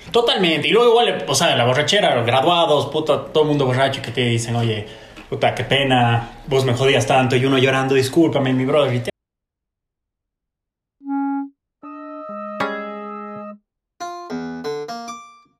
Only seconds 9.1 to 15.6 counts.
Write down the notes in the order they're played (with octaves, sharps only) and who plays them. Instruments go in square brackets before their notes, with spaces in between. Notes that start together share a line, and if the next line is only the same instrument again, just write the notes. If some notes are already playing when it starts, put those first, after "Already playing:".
[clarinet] C#4
[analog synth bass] D4 [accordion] D#5 E6
[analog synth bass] G#3
[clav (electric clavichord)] G3 C#4 [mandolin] G#4
[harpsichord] F4
E2
D3
A#3
D6